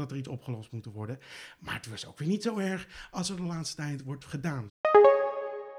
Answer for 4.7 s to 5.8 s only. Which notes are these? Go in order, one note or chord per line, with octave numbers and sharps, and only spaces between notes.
D#5
G#4
C#5